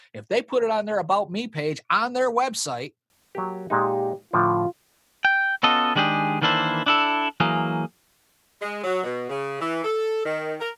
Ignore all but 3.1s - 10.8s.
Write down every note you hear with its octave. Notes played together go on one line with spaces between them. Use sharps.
F#3 A#3 G4
A#2 G#3 D#4 G4
A2 D3 F3 F4
G5
B3 C#4 F4 F#4 A4 D#5
D#3 G#3 D4 G4 G#4
D#3 E3 A#3 D4 E4 C5
D4 E4 A4
E3 F#3 A#3 G#4
G#3
F#3
B2
C#3
E3
A4
D#3
A#4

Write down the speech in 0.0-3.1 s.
If they put it on their about me page on their website